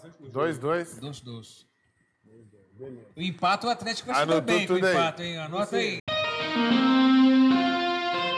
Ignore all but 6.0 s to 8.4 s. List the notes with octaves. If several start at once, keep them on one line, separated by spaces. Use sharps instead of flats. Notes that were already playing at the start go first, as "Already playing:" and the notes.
D#5
A#4
D#4
A#3
C4
F4
C5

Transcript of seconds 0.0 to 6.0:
2-2. 2-2. O empate o Atlético vai Anotou bem com o tudo aí. empate, hein? Anota Você, aí.